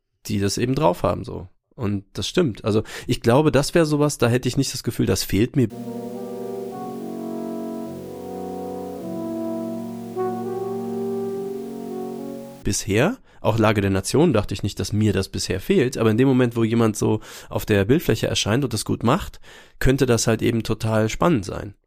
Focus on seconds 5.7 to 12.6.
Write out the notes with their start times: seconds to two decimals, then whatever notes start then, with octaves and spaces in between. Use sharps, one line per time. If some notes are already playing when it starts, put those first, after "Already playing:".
Already playing: B2 G3 A#3
5.85 A#4
6.14 G4
6.70 C#3 F#3 A#3 F#4
7.00 E4
7.86 F#2 C#3 F#3 B3
9.00 A#2 F#3 A#3 E4
10.15 A#2 F#3 A#3 F#4
10.44 G4
10.72 G4
11.31 C#3 F#3 A#3
11.88 F#4
12.17 C#4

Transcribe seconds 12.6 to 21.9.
bisher. Auch Lage der Nation dachte ich nicht, dass mir das bisher fehlt. Aber in dem Moment, wo jemand so auf der Bildfläche erscheint und das gut macht, könnte das halt eben total spannend sein.